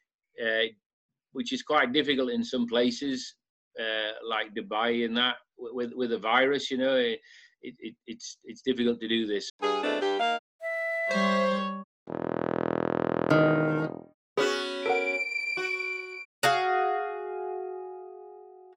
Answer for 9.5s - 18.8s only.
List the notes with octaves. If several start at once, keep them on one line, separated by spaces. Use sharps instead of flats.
G2 G#4
E2 B2 G#3 A3 C4 D4
G2 G4
A#3 D#4 F5
E5
G3 C5 C#5
E1
D#3
B3 C#4 F#4 G#4
A4 A#4 F#5 D7
F#4
F#4 G#4 F5